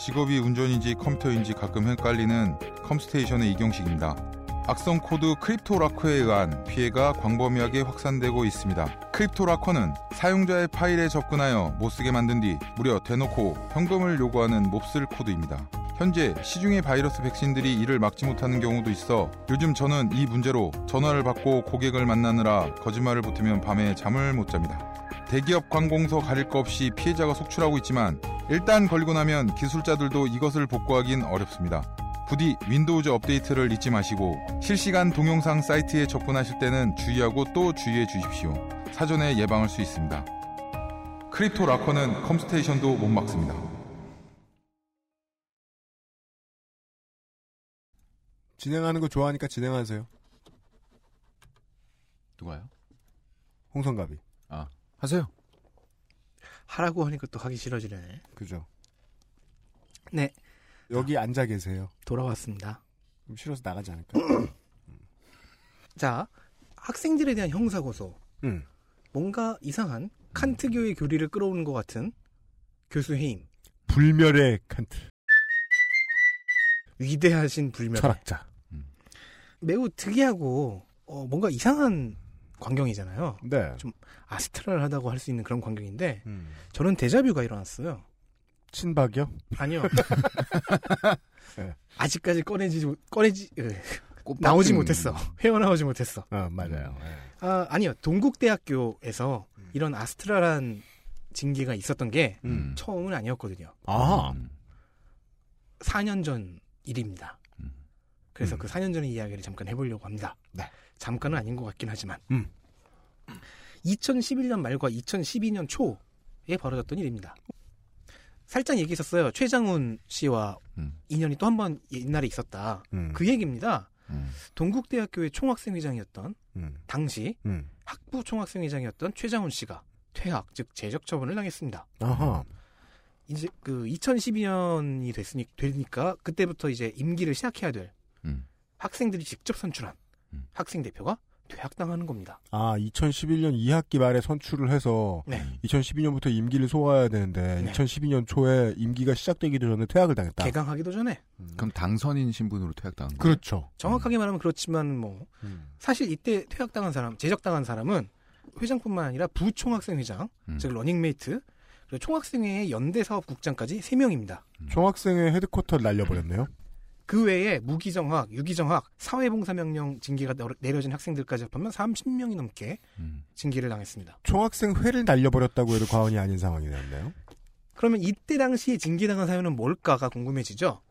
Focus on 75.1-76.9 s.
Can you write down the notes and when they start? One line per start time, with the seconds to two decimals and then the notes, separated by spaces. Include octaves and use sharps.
75.29 A6
75.49 A#6
75.71 B6
75.90 B6
75.93 C7
76.09 A#6
76.15 B6
76.49 B6
76.58 A#6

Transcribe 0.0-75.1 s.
직업이 운전인지 컴퓨터인지 가끔 헷갈리는 컴스테이션의 이경식입니다. 악성 코드 크립토라커에 의한 피해가 광범위하게 확산되고 있습니다. 크립토라커는 사용자의 파일에 접근하여 못쓰게 만든 뒤 무려 대놓고 현금을 요구하는 몹쓸 코드입니다. 현재 시중의 바이러스 백신들이 이를 막지 못하는 경우도 있어 요즘 저는 이 문제로 전화를 받고 고객을 만나느라 거짓말을 보태면 밤에 잠을 못 잡니다. 대기업 관공서 가릴 거 없이 피해자가 속출하고 있지만 일단 걸리고 나면 기술자들도 이것을 복구하긴 어렵습니다. 부디 윈도우즈 업데이트를 잊지 마시고 실시간 동영상 사이트에 접근하실 때는 주의하고 또 주의해 주십시오. 사전에 예방할 수 있습니다. 크립토 라커는 컴스테이션도 못 막습니다. 진행하는 거 좋아하니까 진행하세요. 누가요? 홍성갑이. 아, 하세요. 하라고 하니까 또 하기 싫어지네. 그죠. 네. 여기 앉아 계세요. 돌아왔습니다. 좀 싫어서 나가지 않을까? 자, 학생들에 대한 형사고소. 음. 뭔가 이상한 칸트교의 교리를 끌어오는 것 같은 교수 해임. 불멸의 칸트.